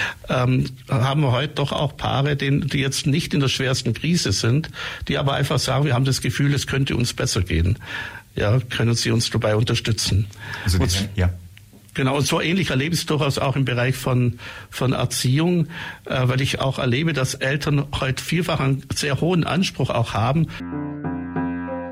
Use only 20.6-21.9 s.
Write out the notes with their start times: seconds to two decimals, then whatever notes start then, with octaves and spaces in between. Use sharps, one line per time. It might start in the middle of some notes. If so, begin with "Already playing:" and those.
Already playing: F2
20.72 D3
21.04 F2
21.36 F2
21.68 C4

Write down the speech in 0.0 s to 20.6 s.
ähm, haben wir heute doch auch Paare, die, jetzt nicht in der schwersten Krise sind, die aber einfach sagen, wir haben das Gefühl, es könnte uns besser gehen. Ja, können Sie uns dabei unterstützen? Also die, ja. Genau, und so ähnlich erlebe ich es durchaus auch im Bereich von, von Erziehung, äh, weil ich auch erlebe, dass Eltern heute vielfach einen sehr hohen Anspruch auch haben.